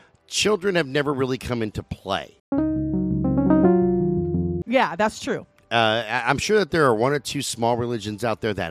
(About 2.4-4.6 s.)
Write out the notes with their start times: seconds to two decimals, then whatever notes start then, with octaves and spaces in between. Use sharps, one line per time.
2.52 C#4
2.57 C#2 D#4
2.75 C#2
2.93 F#3
3.11 C#2
3.24 C#2 C4
3.37 C#4
3.46 F#3 D#4
3.64 F#3 F4
3.82 C2
4.00 D#3
4.17 F2
4.35 F2